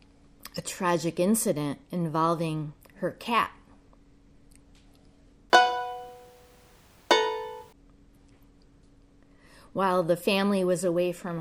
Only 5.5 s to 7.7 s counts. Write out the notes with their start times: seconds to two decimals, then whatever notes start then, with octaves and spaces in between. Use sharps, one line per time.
5.53 B4 F#5
7.11 A4 B4 A#5